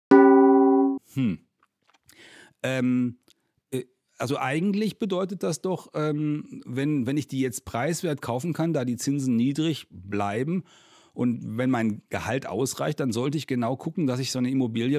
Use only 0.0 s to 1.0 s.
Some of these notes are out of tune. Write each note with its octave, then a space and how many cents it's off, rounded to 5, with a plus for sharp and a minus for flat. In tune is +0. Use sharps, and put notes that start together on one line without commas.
C#4 -25 G4 +0 B5 +0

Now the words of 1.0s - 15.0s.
Hm. Ähm, äh, also eigentlich bedeutet das doch, ähm, wenn, wenn ich die jetzt preiswert kaufen kann, da die Zinsen niedrig bleiben und wenn mein Gehalt ausreicht, dann sollte ich genau gucken, dass ich so eine Immobilie